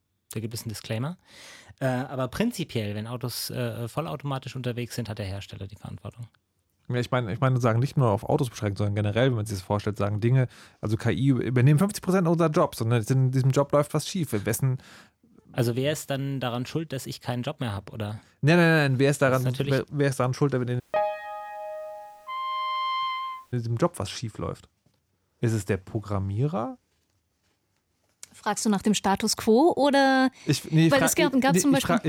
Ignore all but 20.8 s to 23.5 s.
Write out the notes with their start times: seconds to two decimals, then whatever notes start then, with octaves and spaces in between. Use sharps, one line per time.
20.94 D#5 G#5
22.29 C6